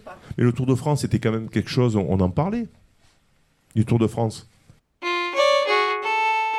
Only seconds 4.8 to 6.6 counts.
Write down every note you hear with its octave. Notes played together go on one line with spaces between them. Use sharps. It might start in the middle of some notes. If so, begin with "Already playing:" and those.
F4
C#5 D5
F#4 G#4
A4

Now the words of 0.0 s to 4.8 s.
Mais le Tour de France, c'était quand même quelque chose, on, on en parlait. Du Tour de France.